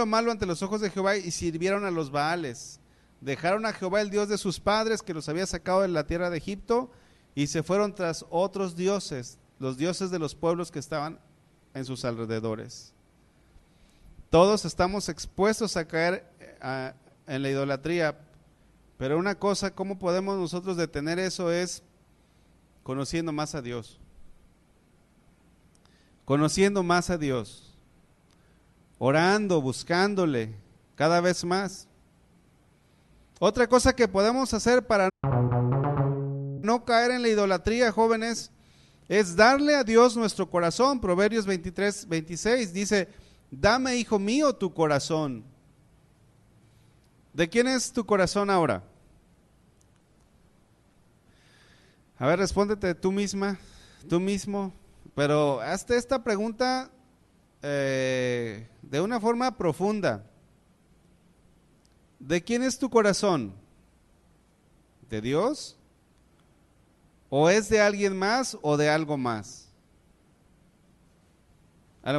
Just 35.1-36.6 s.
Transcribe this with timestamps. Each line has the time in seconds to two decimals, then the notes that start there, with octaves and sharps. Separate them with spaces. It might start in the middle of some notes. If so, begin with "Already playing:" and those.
35.23 C#3
35.32 B2
35.51 B2
35.72 C#3
35.84 D3
35.97 C#3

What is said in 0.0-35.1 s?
lo malo ante los ojos de Jehová y sirvieron a los Baales. Dejaron a Jehová el Dios de sus padres que los había sacado de la tierra de Egipto y se fueron tras otros dioses, los dioses de los pueblos que estaban en sus alrededores. Todos estamos expuestos a caer eh, en la idolatría, pero una cosa, ¿cómo podemos nosotros detener eso? Es conociendo más a Dios. Conociendo más a Dios. Orando, buscándole cada vez más. Otra cosa que podemos hacer para